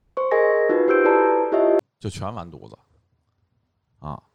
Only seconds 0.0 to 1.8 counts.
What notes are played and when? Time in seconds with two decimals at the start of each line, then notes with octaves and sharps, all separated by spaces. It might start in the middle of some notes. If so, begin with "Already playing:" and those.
0.17 C5 C#6
0.31 G#4 A#4 D#5 G#5 A#6
0.69 D#4 F4 F#4 B4
0.88 G4 C5 E6 G6 D7
1.05 E4 A4 B4 D5 A5 A#5
1.52 E4 F4 G4 C#5 D#5 E5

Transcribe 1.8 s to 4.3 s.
就全完犊子啊！